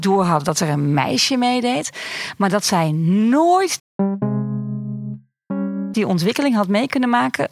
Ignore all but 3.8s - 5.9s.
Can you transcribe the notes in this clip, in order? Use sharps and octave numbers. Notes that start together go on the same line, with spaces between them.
G3
C3 G#3
G3 C#4